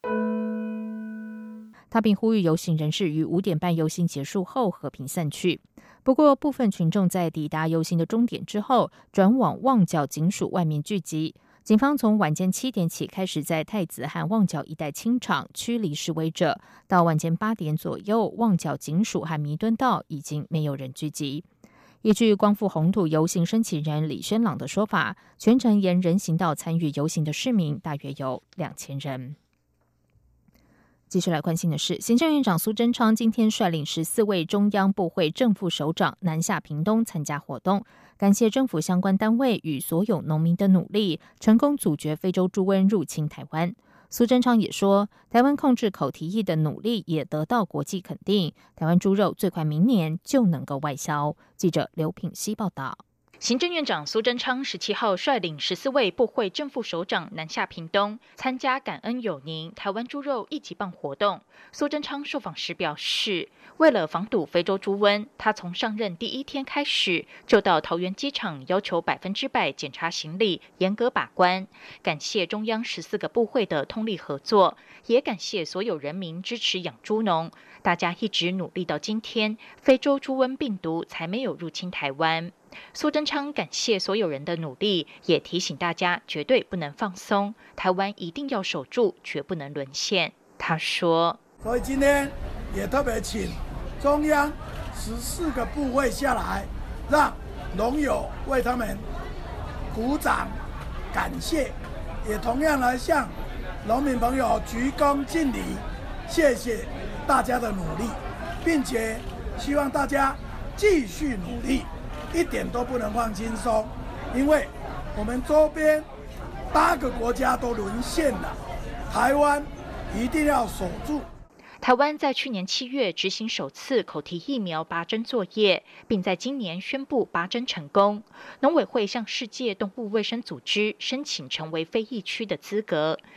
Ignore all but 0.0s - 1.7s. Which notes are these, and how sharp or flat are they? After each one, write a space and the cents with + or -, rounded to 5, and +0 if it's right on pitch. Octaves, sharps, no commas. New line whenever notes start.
A3 -10 B4 +0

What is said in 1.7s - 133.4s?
他并呼吁游行人士于五点半游行结束后和平散去。不过，部分群众在抵达游行的终点之后，转往旺角警署外面聚集。警方从晚间七点起开始在太子和旺角一带清场驱离示威者，到晚间八点左右，旺角警署和弥敦道已经没有人聚集。依据光复红土游行申请人李轩朗的说法，全程沿人行道参与游行的市民大约有两千人。继续来关心的是，行政院长苏贞昌今天率领十四位中央部会正副首长南下屏东参加活动，感谢政府相关单位与所有农民的努力，成功阻绝非洲猪瘟入侵台湾。苏贞昌也说，台湾控制口蹄疫的努力也得到国际肯定，台湾猪肉最快明年就能够外销。记者刘品希报道。行政院长苏贞昌十七号率领十四位部会正副首长南下屏东，参加感恩有您台湾猪肉一级棒活动。苏贞昌受访时表示，为了防堵非洲猪瘟，他从上任第一天开始就到桃园机场要求百分之百检查行李，严格把关。感谢中央十四个部会的通力合作，也感谢所有人民支持养猪农，大家一直努力到今天，非洲猪瘟病毒才没有入侵台湾。苏贞昌感谢所有人的努力，也提醒大家绝对不能放松，台湾一定要守住，绝不能沦陷。他说：“所以今天也特别请中央十四个部会下来，让农友为他们鼓掌感谢，也同样来向农民朋友鞠躬尽礼，谢谢大家的努力，并且希望大家继续努力。”一点都不能放轻松，因为我们周边八个国家都沦陷了，台湾一定要守住。台湾在去年七月执行首次口蹄疫苗拔针作业，并在今年宣布拔针成功。农委会向世界动物卫生组织申请成为非疫区的资格。